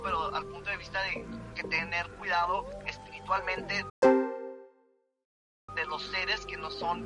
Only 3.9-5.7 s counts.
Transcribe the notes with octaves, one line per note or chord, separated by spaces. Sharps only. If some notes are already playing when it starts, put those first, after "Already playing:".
C4 G4 A#4 C5 A5